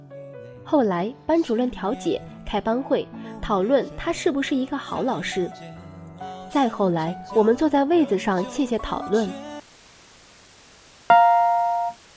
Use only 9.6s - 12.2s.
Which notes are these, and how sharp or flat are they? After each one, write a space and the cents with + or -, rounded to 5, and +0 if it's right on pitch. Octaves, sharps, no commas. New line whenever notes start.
F5 +0 A#5 +0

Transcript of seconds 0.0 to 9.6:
后来班主任调解。开班会讨论他是不是一个好老师。再后来，我们坐在位子上窃窃讨论，